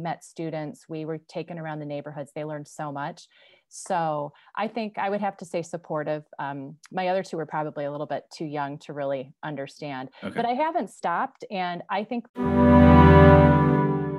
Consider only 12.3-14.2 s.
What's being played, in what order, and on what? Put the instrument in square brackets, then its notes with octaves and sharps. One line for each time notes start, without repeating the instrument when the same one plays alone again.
[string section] E2 D3 G3 B3